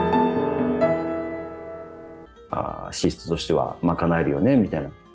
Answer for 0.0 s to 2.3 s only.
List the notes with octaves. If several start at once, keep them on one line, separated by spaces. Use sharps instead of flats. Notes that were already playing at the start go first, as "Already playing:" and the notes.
Already playing: E1 F3 A5
E2 A5
D3
E2
E3 E5